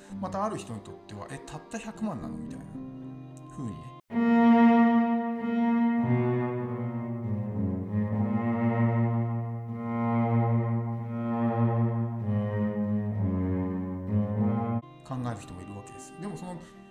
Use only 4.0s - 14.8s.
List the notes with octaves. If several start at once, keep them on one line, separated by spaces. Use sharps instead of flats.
A#3
A#3
B2
A#2
G#2
F#2
G#2
A#2
A#2
A#2
G#2
G#2
F#2
G#2
A#2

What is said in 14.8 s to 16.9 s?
考える人もいるわけですでもその